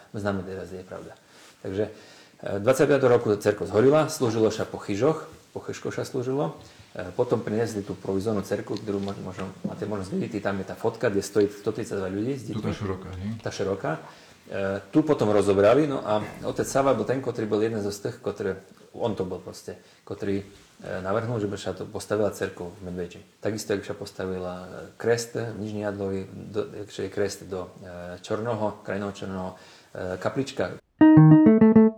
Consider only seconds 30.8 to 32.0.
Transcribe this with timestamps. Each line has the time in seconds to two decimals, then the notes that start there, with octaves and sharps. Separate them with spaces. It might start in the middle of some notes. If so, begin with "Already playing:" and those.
31.01 D#4
31.17 D#3
31.31 D#4
31.46 A3
31.61 A3
31.76 A3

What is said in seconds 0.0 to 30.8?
známe teraz, je pravda. Takže 25. E, roku cerko zhorila, slúžilo sa po chyžoch, po chyžkoch sa slúžilo, e, potom priniesli tú provizornú cerku, ktorú možno, máte možnosť vidieť, tam je tá fotka, kde stojí 132 ľudí. Tu tá široká, nie? Tá široká. E, tu potom rozobrali, no a otec Sava bol ten, ktorý bol jeden zo z tých, ktorý, on to bol proste, ktorý e, navrhnul, že by sa to postavila cerkov v Medveči. Takisto, ak sa postavila e, krest v Nižní Jadlovi, je krest do Čornoho, krajného Čornoho, kaplička,